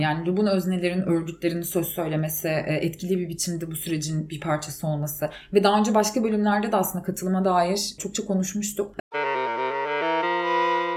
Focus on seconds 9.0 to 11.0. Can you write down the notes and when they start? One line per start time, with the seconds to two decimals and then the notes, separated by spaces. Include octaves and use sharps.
9.13 D3 A#4
9.24 C#3
9.35 C3
9.47 A#2
9.57 C3
9.71 C#3
9.86 D3
10.01 E3 A#4
10.22 F3
10.45 B4